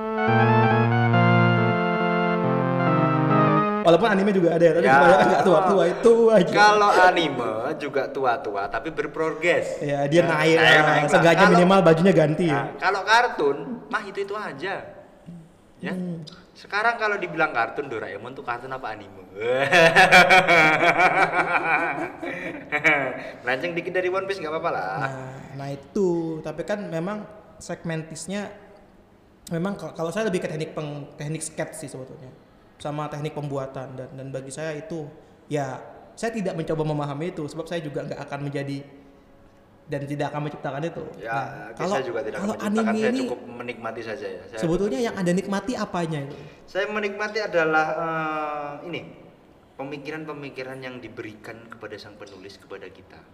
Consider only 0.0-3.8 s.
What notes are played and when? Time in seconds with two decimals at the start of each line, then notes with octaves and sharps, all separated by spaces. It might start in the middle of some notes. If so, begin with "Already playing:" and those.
Already playing: A3
0.18 F#5
0.27 A#2 G5
0.39 G#5
0.49 A5
0.63 G5
0.70 A#2 G#5
0.92 F#5
1.13 F3 F5
1.57 A3
2.00 F3
2.44 C3
2.80 F5
2.86 D#3 E5
3.30 G#3 E5
3.39 D#5
3.47 D5
3.57 D#5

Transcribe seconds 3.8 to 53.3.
Walaupun anime juga ada, tapi Ya. kebanyakan nggak tua-tua itu aja. Kalau anime juga tua-tua tapi berprogres. ya dia Nah, naik, naik, naik. Seenggaknya Kalau- minimal bajunya ganti ya. Nah, kalau kartun, mah itu itu aja. Ya. Hmm. Sekarang kalau dibilang kartun Doraemon tuh kartun apa anime? Melenceng dikit dari One Piece nggak apa-apa lah. Nah, nah itu, tapi kan memang segmentisnya memang kalau kalau saya lebih ke teknik peng, teknik sketch sih sebetulnya. Sama teknik pembuatan dan dan bagi saya itu ya saya tidak mencoba memahami itu sebab saya juga nggak akan menjadi dan tidak akan menciptakan itu. Ya, Nah, saya juga tidak kalau akan menciptakan, anime saya ini cukup menikmati saja ya. Saya, sebetulnya yang anda nikmati apanya itu? saya menikmati adalah eh, ini pemikiran-pemikiran yang diberikan kepada sang penulis kepada kita.